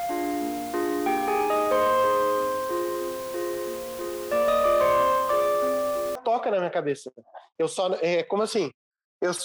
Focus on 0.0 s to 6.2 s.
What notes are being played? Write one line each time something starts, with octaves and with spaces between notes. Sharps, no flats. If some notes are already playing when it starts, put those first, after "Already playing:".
Already playing: F5
D4 F4 G#4
A#3
D4 F4 G#4
A#3 G4 G5
G#4 G#5
D#4 G#4
D#5 D#6
A#3 C5 C6
D#4 G#4
C4
F4 G#4
C4
F4 G#4
A#3
F4 G#4
A#3 D5 D6
D#5 D#6
F4 G#4 D5 D6
C5 C6
C4
F4 G#4 D5 D6
C4
F4 G#4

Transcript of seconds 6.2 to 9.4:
toca na minha cabeça. Eu só. É, como assim? Eu,